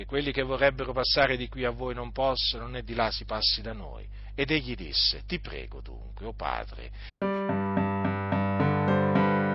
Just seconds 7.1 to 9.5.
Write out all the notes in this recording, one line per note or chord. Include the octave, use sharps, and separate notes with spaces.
G3 D5
G2
G2
G2
G2
D3
G3 C5
G2 B4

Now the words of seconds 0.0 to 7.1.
quelli che vorrebbero passare di qui a voi non possono, né di là si passi da noi. Ed egli disse, ti prego dunque, o oh padre,